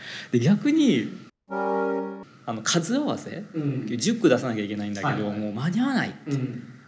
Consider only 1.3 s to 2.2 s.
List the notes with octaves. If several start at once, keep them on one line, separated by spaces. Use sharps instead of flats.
G3 C#4 A#4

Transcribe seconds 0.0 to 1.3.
で逆に